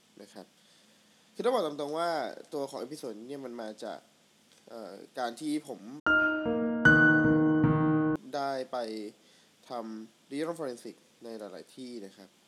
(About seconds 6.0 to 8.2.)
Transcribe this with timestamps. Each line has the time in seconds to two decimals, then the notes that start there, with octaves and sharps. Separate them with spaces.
6.06 D#4 F6
6.45 A#3
6.85 D#3 F#6
7.25 D#3
7.64 D#3